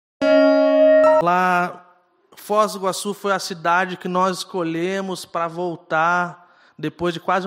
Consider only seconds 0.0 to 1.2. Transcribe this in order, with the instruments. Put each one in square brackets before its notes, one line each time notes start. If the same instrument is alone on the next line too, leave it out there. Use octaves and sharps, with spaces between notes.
[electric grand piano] C#4 [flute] D#5
[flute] D#5
[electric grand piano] A#5 E6